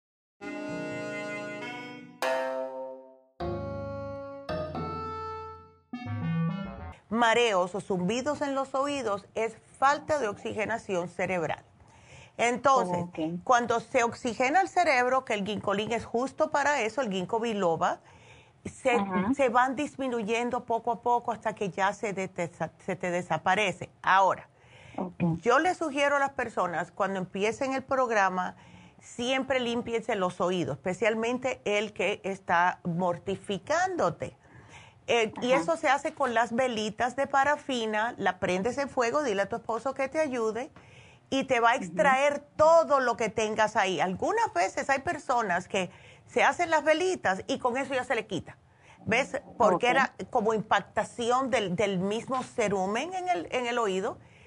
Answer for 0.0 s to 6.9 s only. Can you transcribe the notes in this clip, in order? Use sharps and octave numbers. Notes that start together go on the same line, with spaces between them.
G#3 C4 D4 F4
D3 F3 A#4
B2
B3
C3
D#2 G#2 F3 C#4
F2 D3 E3 D#4 A5
E2 A4
B3
G#2
E3
G3
B1
E2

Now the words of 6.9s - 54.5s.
mareos o zumbidos en los oídos es falta de oxigenación cerebral. Entonces, cuando se oxigena el cerebro, que el ginkolin es justo para eso, el ginkgo biloba, se, van disminuyendo poco a poco hasta que ya se, se te desaparece. Ahora, yo le sugiero a las personas cuando empiecen el programa, siempre limpiense los oídos, especialmente el que está mortificándote. Eh, y eso se hace con las velitas de parafina, la prendes en fuego, dile a tu esposo que te ayude y te va a extraer todo lo que tengas ahí. Algunas veces hay personas que se hacen las velitas y con eso ya se le quita. ¿Ves? Porque era como impactación del, del, mismo cerumen en el, en el oído.